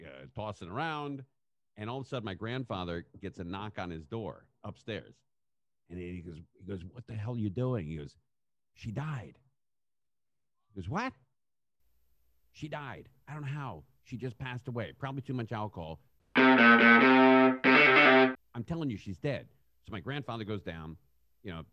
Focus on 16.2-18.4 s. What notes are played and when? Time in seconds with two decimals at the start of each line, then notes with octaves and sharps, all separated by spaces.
16.37 C3
16.58 A#2
16.80 A#2
17.01 C3
17.65 C3
17.75 D3
17.86 C3
17.96 D3
18.05 C3